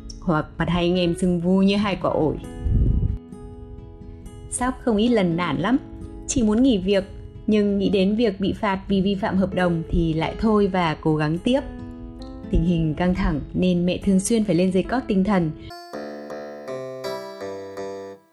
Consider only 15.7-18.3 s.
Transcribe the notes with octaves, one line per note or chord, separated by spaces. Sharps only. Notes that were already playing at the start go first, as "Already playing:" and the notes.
Already playing: F4
D2
D2
C3
G3 E4
G2
G2